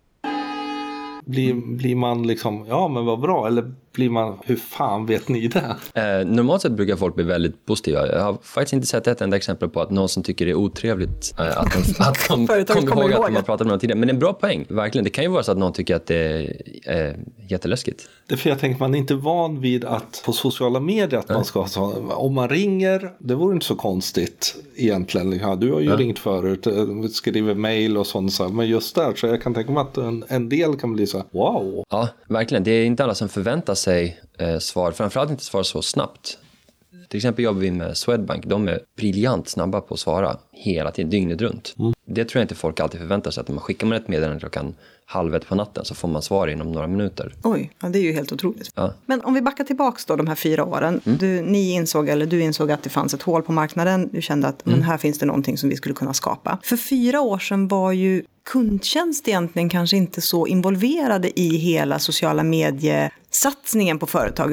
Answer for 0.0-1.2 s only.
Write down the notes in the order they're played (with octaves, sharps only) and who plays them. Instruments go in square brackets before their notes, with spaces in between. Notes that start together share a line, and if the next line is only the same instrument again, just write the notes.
[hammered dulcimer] D3 B3 [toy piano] D4 [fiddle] G#4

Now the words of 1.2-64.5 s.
Blir, blir man liksom, ja men vad bra, eller blir man, hur fan vet ni det? Eh, normalt sett brukar folk bli väldigt positiva. Jag har faktiskt inte sett ett enda exempel på att någon som tycker det är otrevligt eh, att de, att de kommer ihåg att de har pratat med någon tidigare. Men det är en bra poäng, verkligen. Det kan ju vara så att någon tycker att det är eh, jätteläskigt. Det är för jag tänker man är inte van vid att på sociala medier att man ska ha så. Om man ringer, det vore inte så konstigt egentligen. Ja, du har ju ringt förut, eh, skriver mail och sånt. Så. Men just där så jag kan tänka mig att en, en del kan bli så här, wow. Ja, verkligen. Det är inte alla som förväntar sig eh, svar, framförallt inte svar så snabbt. Till exempel jobbar vi med Swedbank. De är briljant snabba på att svara hela tiden, dygnet runt. Det tror jag inte folk alltid förväntar sig. Att man skickar man ett meddelande klockan halv ett på natten så får man svar inom några minuter. Oj, ja, det är ju helt otroligt. Ja. Men om vi backar tillbaks då de här fyra åren. Du, ni insåg, eller du insåg att det fanns ett hål på marknaden. Du kände att men här finns det någonting som vi skulle kunna skapa. För fyra år sedan var ju kundtjänst egentligen kanske inte så involverade i hela sociala mediesatsningen på företag.